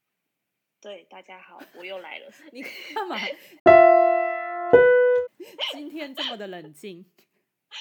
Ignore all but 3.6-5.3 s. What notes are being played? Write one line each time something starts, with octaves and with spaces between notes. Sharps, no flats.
F4 E5
B4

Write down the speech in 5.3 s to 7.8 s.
今天这么的冷静？